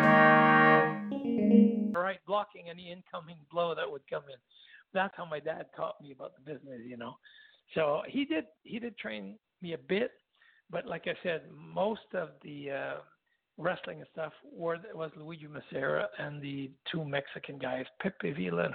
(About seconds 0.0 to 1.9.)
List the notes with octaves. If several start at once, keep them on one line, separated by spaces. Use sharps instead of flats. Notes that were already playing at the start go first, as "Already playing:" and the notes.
Already playing: D#3 G#3 A#3 D#4 C#5
C#4
A#3
G#3
A#3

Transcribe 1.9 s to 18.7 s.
right, blocking any incoming blow that would come in. That's how my dad taught me about the business, you know. So he did he did train me a bit, but like I said, most of the uh, wrestling and stuff were was Luigi Macera and the two Mexican guys, Pepe Villa and